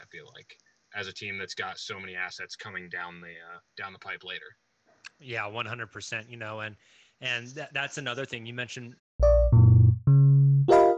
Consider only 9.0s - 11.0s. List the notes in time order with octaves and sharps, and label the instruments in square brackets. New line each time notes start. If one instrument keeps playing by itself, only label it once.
[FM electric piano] A#1 D5
F#2 A#2
C#3
F4 G4 A#4 D#5 F5 B5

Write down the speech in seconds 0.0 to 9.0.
I feel like as a team that's got so many assets coming down the uh, down the pipe later. Yeah, one hundred percent. You know, and and that, that's another thing you mentioned.